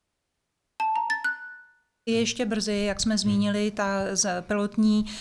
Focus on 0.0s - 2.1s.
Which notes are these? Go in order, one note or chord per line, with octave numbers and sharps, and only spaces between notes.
A5
A#5
A6
F#6